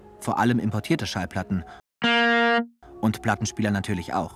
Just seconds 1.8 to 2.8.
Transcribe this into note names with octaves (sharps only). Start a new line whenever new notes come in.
A#3